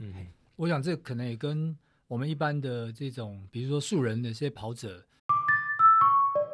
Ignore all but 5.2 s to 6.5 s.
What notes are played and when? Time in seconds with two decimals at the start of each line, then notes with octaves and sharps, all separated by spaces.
5.29 D6
5.48 A6
5.79 E6
6.01 C#6
6.35 D5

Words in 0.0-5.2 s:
嗯，我想这可能也跟我们一般的这种，比如说素人的一些跑者，